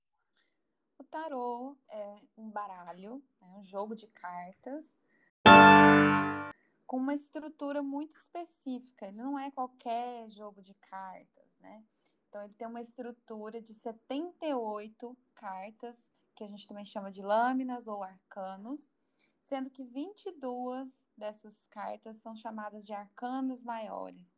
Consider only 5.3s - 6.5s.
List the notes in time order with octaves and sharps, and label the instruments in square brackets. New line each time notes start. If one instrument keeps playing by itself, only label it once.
[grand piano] G2 F6 [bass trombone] D3 [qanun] A5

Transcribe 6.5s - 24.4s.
com uma estrutura muito específica. Ele não é qualquer jogo de cartas, né? Então, ele tem uma estrutura de 78 cartas, que a gente também chama de lâminas ou arcanos, sendo que 22 dessas cartas são chamadas de arcanos maiores.